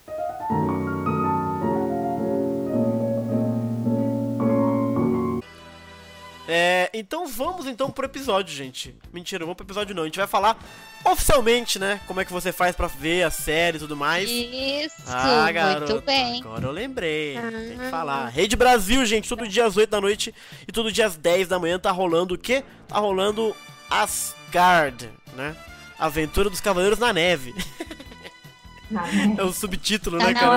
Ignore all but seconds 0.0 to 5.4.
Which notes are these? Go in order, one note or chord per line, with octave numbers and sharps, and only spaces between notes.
D#5
F5
F#5
A5
F#2 D#3 A3 A#5
C#6
F6
F#2 D#3 A3 D#6
A5
A5
C3 F3 A3 C#4 A#5
F#5
F5
F5
C3 F3 A3 C#4
D#5
A#2 A3 C4 C#5
C#5
C#5
A#2 A3 C4 D#5
A#2 A3 C#4
A#2 A3 C#4 C#6
C6
A#5
C6
F2 D#3 F#3 A#3 C#6
C6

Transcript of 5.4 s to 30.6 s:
É, então vamos então pro episódio, gente. Mentira, não vamos pro episódio não. A gente vai falar oficialmente, né? Como é que você faz pra ver a série e tudo mais. Isso, Ah, garoto. muito bem. Agora eu lembrei. Tem que Ah. falar. Rede Brasil, gente, todo dia às 8 da noite e todo dia às 10 da manhã tá rolando o quê? Tá rolando Asgard, né? Aventura dos Cavaleiros na Neve. é o subtítulo, Tá né, na cara?